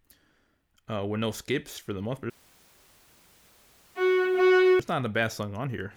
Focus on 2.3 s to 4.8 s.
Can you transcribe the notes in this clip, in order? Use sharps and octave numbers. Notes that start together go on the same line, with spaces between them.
F#4
F#4